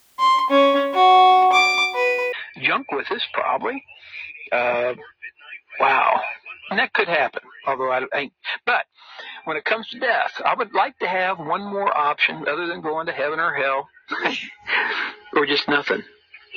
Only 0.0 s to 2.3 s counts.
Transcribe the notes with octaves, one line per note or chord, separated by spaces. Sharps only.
C6
C#4
F#4
D6
B4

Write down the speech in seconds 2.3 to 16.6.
junk with us, probably. Uh, wow. And that could happen, although I ain't. But when it comes to death, I would like to have one more option other than going to heaven or hell, or just nothing.